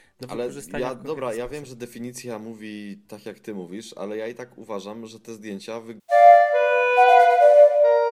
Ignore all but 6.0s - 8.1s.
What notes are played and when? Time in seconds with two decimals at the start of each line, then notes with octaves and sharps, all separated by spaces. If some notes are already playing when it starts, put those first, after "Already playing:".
6.10 D5 F5
6.54 B4
6.97 F#5
7.08 F5
7.19 F5
7.30 F5
7.40 D5
7.84 A#4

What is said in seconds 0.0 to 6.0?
do ale wykorzystania. Ja, dobra, ja wiem, że definicja mówi tak jak ty mówisz, ale ja i tak uważam, że te zdjęcia,